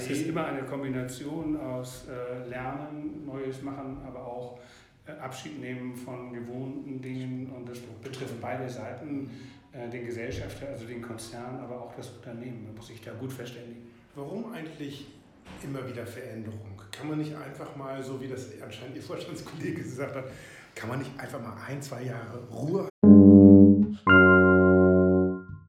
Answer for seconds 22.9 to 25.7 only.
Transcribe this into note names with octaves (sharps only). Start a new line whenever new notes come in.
G2 G#3
F#2 C6 F6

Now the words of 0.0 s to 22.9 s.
es ist immer eine Kombination aus äh, Lernen, Neues machen, aber auch Abschied nehmen von gewohnten Dingen und das betrifft beide Seiten, äh, den Gesellschafter, also den Konzern, aber auch das Unternehmen. Man muss sich da gut verständigen. Warum eigentlich immer wieder Veränderung? Kann man nicht einfach mal, so wie das anscheinend Ihr Vorstandskollege gesagt hat, kann man nicht einfach mal ein, zwei Jahre Ruhe